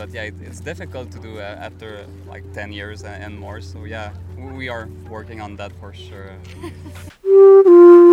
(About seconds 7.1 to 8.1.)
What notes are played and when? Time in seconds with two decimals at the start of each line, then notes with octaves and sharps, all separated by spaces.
7.25 G4
7.65 G4
7.68 F4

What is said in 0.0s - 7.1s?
But yeah, it, it's difficult to do uh, after like 10 years and, and more. So yeah, we are working on that for sure.